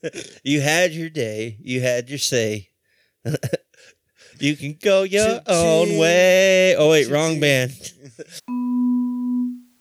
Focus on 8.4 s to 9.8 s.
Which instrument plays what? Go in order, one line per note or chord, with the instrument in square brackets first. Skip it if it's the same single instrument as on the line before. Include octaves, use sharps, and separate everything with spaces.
[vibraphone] B3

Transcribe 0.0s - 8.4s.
you had your day. You had your say. you can go your own way. Oh wait, wrong band.